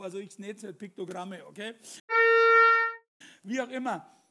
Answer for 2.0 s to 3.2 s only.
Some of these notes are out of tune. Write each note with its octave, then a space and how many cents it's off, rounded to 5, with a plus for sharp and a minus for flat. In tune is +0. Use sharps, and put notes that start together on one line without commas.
A#4 -30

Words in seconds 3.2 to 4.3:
Wie auch immer.